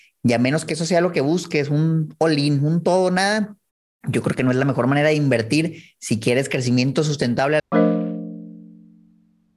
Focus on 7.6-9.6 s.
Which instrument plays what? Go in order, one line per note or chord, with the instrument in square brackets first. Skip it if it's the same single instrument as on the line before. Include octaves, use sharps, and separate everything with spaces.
[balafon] F3 A3 D4 A#4 C5 D#5